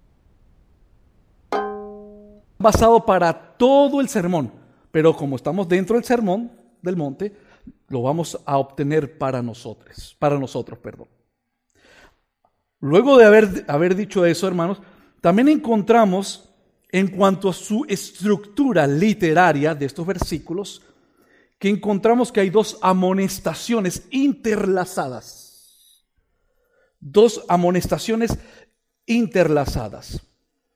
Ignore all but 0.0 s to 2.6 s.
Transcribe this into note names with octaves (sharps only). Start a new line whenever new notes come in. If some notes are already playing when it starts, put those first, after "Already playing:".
G#3 G5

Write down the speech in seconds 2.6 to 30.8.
basadas para todo el sermón, pero como estamos dentro del sermón del monte, lo vamos a obtener para nosotros, para nosotros, perdón. Luego de haber, haber dicho eso, hermanos, también encontramos en cuanto a su estructura literaria de estos versículos, que encontramos que hay dos amonestaciones interlazadas. Dos amonestaciones interlazadas.